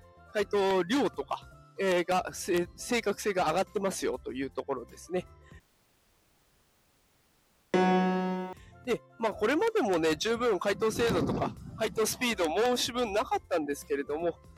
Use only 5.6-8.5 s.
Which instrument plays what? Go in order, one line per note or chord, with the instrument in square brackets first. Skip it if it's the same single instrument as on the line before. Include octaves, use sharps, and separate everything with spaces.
[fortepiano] F#3